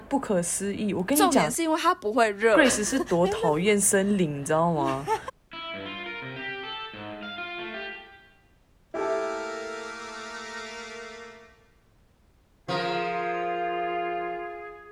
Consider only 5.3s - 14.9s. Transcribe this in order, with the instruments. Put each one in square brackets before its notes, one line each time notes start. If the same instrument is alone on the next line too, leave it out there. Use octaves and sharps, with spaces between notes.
[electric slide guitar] E4
G2
F4
A#4
C3
G4
A4
G#2
F5
F4
A3
G4
[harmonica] A3 A#3 A#4 [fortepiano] E4 G4 A4
[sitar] F3 A#4 [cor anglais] F4 [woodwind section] G#4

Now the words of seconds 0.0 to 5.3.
不可思议！我跟你讲重点是因为它不会热。，Grace 是多讨厌森林，你知道吗？